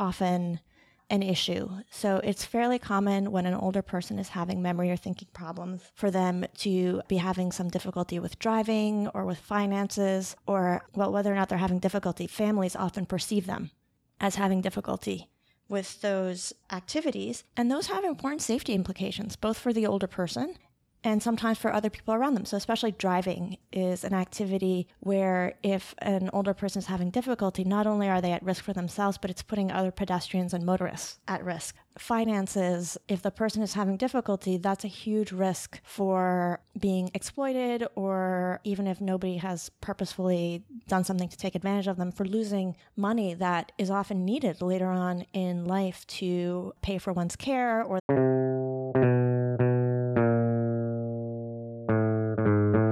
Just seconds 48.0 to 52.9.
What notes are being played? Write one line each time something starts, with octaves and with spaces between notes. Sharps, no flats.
C#3
C3
C3
B2
B2
A#2
A2
A2
G#2
A2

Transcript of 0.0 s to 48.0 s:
often an issue. So it's fairly common when an older person is having memory or thinking problems for them to be having some difficulty with driving or with finances or, well, whether or not they're having difficulty, families often perceive them as having difficulty with those activities. And those have important safety implications, both for the older person and sometimes for other people around them. So especially driving is an activity where if an older person is having difficulty, not only are they at risk for themselves, but it's putting other pedestrians and motorists at risk. Finances, if the person is having difficulty, that's a huge risk for being exploited or even if nobody has purposefully done something to take advantage of them for losing money that is often needed later on in life to pay for one's care or